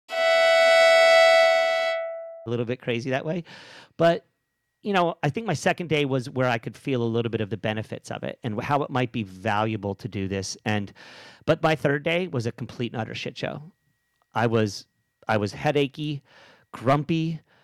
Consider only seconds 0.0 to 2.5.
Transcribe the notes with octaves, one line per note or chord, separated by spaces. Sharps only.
E5 F#5